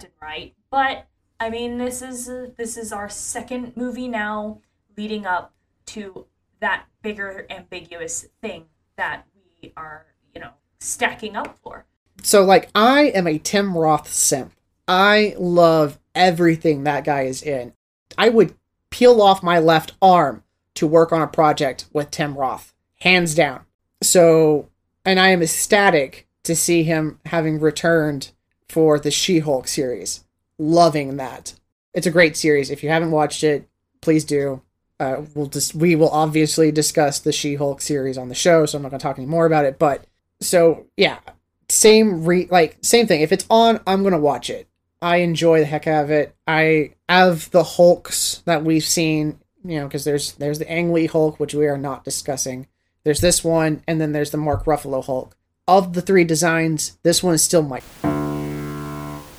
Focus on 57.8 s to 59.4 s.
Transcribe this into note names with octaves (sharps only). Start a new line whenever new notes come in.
D2